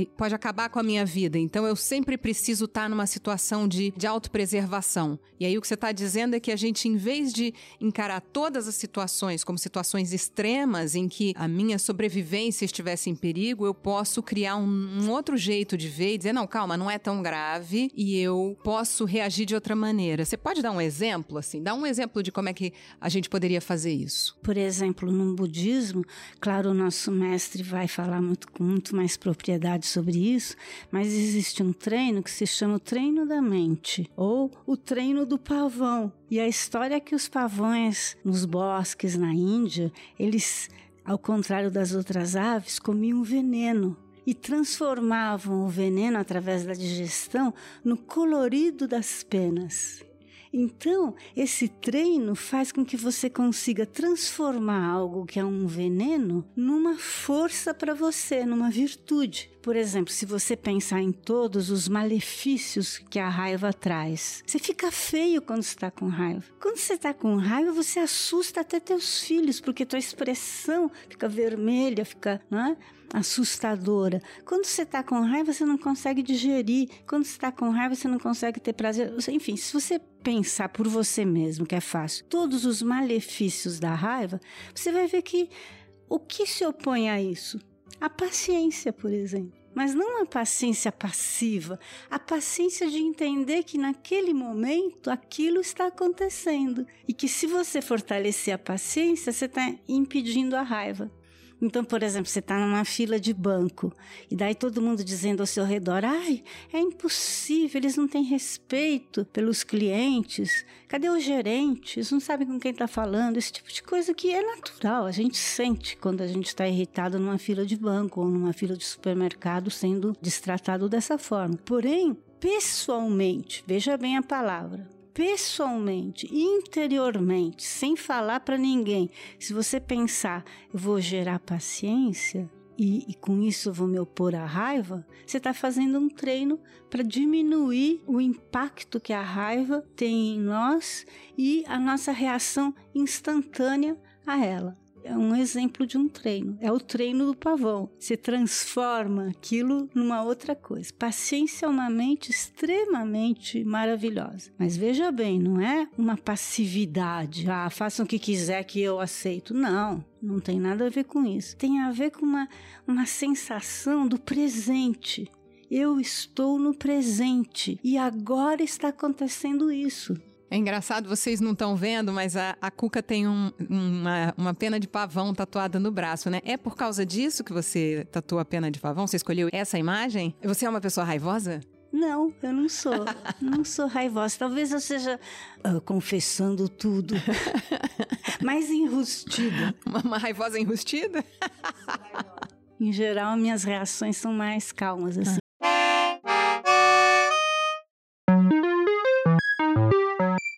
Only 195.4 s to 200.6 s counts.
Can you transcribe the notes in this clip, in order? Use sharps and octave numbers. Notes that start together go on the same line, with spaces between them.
C4 D4 F4
G3 A#3 G#4
F#4 D5
D#5
F#3
D#4
F4
G#4
C5
E3
G#6
D#4
A2
G4
F#3
D7